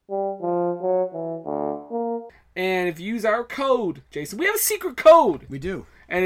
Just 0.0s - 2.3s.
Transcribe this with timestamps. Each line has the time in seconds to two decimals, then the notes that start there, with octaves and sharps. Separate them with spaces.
0.10 G3
0.42 F3
0.81 F#3
1.13 E3
1.45 D2
1.91 A#3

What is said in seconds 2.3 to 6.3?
and if you use our code jason we have a secret code we do and